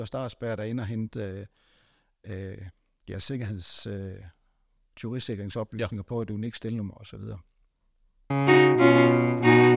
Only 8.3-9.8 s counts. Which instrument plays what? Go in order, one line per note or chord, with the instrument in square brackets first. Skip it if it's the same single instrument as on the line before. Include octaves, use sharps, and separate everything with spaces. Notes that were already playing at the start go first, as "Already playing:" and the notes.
Already playing: [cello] C#3
[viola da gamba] D#4 F#4
[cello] B2 [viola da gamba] C#4 F4
[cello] B2 [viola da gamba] D#4 F#4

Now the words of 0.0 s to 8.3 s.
og startspærrer, der er inde og hente uh, uh, ja, sikkerheds... Turistsikringsoplysninger ja. på et unikt stilnummer osv.